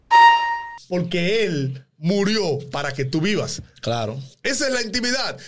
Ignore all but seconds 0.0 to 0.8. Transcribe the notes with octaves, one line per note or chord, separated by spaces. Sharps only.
A#5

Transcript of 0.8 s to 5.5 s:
Porque Él murió para que tú vivas. Claro. Esa es la intimidad.